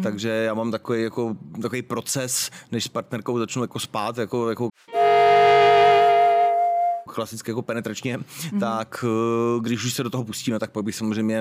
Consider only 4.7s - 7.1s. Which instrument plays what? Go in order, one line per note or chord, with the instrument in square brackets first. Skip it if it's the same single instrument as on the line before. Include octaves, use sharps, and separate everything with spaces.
[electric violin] G#4 A#4 [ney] F5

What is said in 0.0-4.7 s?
takže já mám takový, jako, takový proces, než s partnerkou začnu jako spát, jako, jako